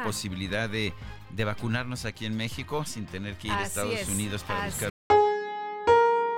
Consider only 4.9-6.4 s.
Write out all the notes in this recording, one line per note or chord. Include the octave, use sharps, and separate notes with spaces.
G#4
A#4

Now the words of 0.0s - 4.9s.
posibilidad de, de vacunarnos aquí en México sin tener que ir a Estados es, Unidos para buscar